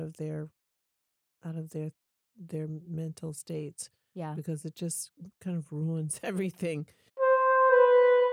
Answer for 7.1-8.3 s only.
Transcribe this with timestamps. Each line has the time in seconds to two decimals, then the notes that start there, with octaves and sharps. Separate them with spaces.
7.20 C5
7.71 B4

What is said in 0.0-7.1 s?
of their, out of their, their mental states Yeah. because it just kind of ruins everything